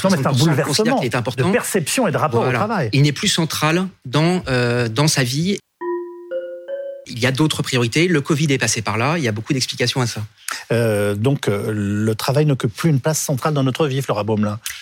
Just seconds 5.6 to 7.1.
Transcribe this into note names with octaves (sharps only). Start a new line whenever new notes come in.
F4
C5
C#5